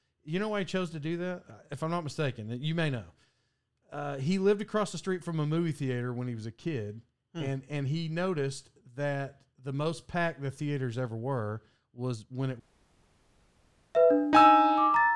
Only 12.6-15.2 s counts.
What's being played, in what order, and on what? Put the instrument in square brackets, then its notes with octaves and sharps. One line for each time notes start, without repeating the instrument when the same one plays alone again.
[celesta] B4 E5
D4
[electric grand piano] D#4 G#5 E6
[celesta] D6
A#5 A6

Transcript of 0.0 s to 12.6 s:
you know why he chose to do that? If I'm not mistaken, you may know. Uh, he lived across the street from a movie theater when he was a kid, and and he noticed that the most packed the theaters ever were was when it